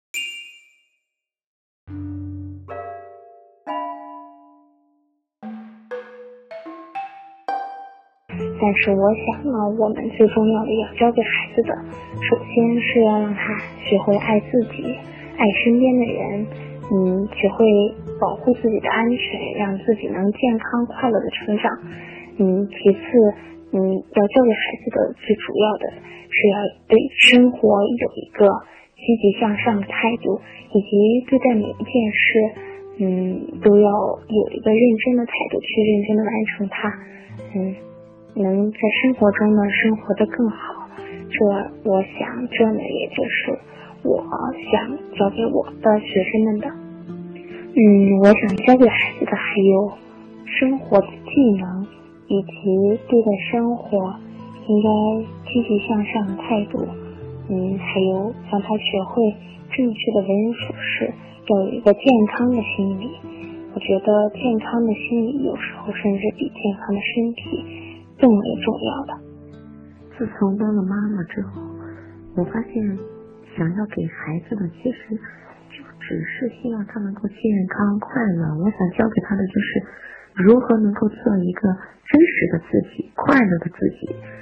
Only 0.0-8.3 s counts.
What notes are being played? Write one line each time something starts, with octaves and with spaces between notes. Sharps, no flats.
D7 D#7 F7
F#2 C#3 D4
G4 G#4 A#4 D5 F5
D4 D#5 F5 G#5 B5
A3
B4
E5
E4
G5
G5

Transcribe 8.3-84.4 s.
但是我想呢，我们最重要的要教给孩子的，首先是要让他学会爱自己，爱身边的人，嗯，学会保护自己的安全，让自己能健康快乐的成长，嗯，其次，嗯，要教给孩子的最主要的是要对生活有一个。积极向上的态度，以及对待每一件事，嗯，都要有一个认真的态度去认真的完成它，嗯，能在生活中呢生活的更好。这，我想，这呢，也就是我想教给我的学生们的。嗯，我想教给孩子的还有生活的技能，以及对待生活应该积极向上的态度。嗯，还有让他学会正确的为人处事，要有一个健康的心理。我觉得健康的心理有时候甚至比健康的身体更为重要的。自从当了妈妈之后，我发现想要给孩子的其实就只是希望他能够健康快乐。我想教给他的就是如何能够做一个真实的自己、快乐的自己，